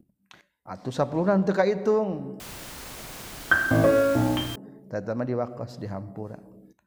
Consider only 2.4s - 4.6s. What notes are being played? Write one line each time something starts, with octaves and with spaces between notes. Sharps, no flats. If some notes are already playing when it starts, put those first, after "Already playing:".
G6
A1
C#4
B1
G7